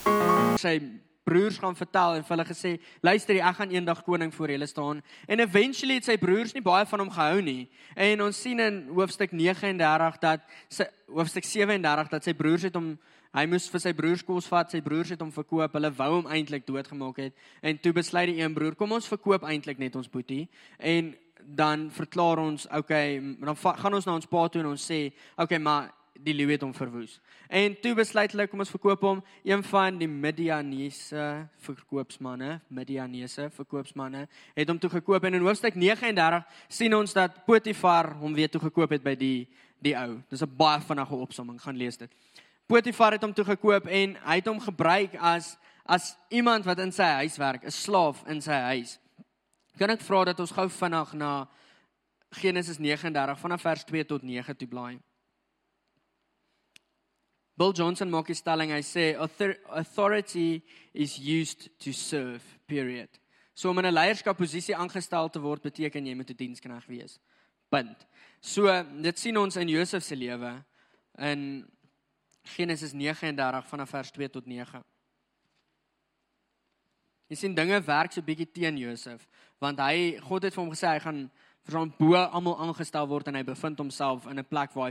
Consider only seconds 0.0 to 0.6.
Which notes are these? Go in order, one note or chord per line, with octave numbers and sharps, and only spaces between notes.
G#3 C#6
F3
C#6
A#2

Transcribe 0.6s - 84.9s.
sy broers gaan vertel en vir hulle gesê, "Luister, ek gaan eendag koning voor julle staan." En eventually het sy broers nie baie van hom gehou nie. En ons sien in hoofstuk 39 dat sy hoofstuk 37 dat sy broers het hom hy moes vir sy broers kos vat, sy broers het hom verkoop. Hulle wou hom eintlik doodgemaak het. En toe besluit die een broer, "Kom ons verkoop eintlik net ons boetie." En dan verklaar ons, "Oké, okay, dan gaan ons na ons pa toe en ons sê, "Oké, okay, maar die leeu het hom verwoes. En toe besluit hulle kom ons verkoop hom een van die Midianese verkoopsmanne, Midianese verkoopsmanne het hom toe gekoop en in hoofstuk 39 sien ons dat Potifar hom weer toe gekoop het by die die ou. Dis 'n baie vinnige opsomming, gaan lees dit. Potifar het hom toe gekoop en hy het hom gebruik as as iemand wat in sy huis werk, 'n slaaf in sy huis. Kan ek vra dat ons gou vinnig na Genesis 39 vanaf vers 2 tot 9 toe blaai? Bill Johnson maak die stelling hy sê authority is used to serve period. So om 'n leierskapposisie aangestel te word beteken jy moet 'n dienskneg wees. Punt. So dit sien ons in Josef se lewe in Genesis 39 vanaf vers 2 tot 9. Jy sien dinge werk so bietjie teen Josef want hy God het vir hom gesê hy gaan vir hom bo almal aangestel word en hy bevind homself in 'n plek waar